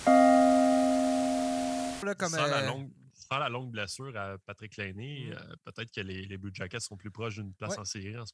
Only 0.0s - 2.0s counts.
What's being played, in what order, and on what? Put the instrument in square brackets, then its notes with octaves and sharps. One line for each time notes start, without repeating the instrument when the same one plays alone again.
[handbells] C4 D#5 F5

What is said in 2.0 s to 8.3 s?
Là, comme, sans, la longue, la longue blessure à Patrick Laney, mm. peut-être que les, les, Blue Jackets sont plus proches d'une place en série en ce